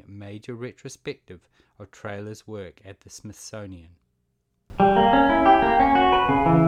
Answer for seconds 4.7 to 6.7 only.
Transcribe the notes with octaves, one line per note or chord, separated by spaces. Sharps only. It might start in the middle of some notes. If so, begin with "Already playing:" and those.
G3
A#3
C#4
E4
G4
A#3
C#4
F#4
B4
C#3
E3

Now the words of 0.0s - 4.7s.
major retrospective of Traylor's work at the Smithsonian.